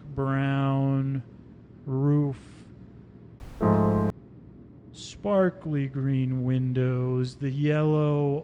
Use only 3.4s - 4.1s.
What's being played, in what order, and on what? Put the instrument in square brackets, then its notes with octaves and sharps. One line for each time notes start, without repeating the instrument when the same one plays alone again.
[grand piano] G#2 F3 A3